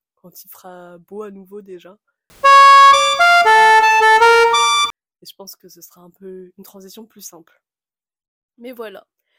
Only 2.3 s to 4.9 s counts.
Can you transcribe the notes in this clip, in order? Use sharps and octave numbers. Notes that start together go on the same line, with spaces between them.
C#5
D6
F5
A4
A5
A4
A#4
D6